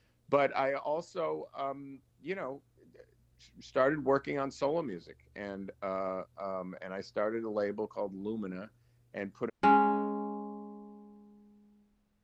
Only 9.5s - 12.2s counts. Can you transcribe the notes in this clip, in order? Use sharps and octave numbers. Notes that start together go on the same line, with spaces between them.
G#3 C#4